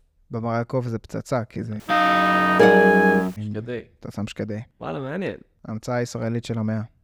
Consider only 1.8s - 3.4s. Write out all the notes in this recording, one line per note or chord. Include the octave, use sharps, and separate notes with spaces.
F#2 D#4 F5
G3 D#4 G#4 A#4 D5 F#5 G#5